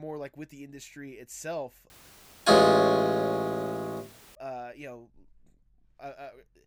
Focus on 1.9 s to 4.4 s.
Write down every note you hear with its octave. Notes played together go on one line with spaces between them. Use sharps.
A1 G#3 C#4 F4 G#5